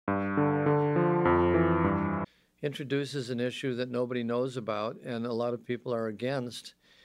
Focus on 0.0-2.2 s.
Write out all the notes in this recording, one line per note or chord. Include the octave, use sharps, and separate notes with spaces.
G2
D3
D3
F3
F2
E3
G2